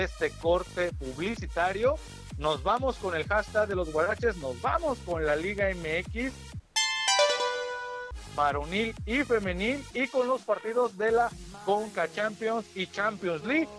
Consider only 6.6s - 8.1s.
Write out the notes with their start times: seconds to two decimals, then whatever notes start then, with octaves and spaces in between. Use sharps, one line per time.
6.76 A5 C6
7.08 G5 B5
7.19 B4 D5
7.30 B4
7.40 B4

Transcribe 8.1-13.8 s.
varonil y femenil y con los partidos de la Conca Champions y Champions League